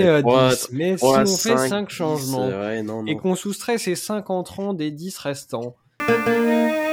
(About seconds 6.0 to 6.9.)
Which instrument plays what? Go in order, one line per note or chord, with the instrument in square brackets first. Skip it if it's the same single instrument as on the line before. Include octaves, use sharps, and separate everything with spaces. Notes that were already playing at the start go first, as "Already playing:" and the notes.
Already playing: [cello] D4
[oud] A#3
A#3
[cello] D#4